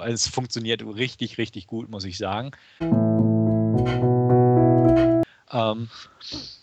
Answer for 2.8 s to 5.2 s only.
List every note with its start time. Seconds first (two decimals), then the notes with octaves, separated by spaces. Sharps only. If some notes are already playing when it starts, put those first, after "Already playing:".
Already playing: E3
2.92 A2
3.19 A2
3.46 E4
3.74 B2
4.02 B2
4.29 B2
4.56 E4
4.84 E4